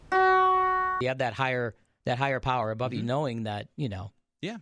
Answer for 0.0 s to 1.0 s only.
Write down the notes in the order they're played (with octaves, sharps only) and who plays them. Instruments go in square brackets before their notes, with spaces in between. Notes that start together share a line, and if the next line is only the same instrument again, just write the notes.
[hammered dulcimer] F#4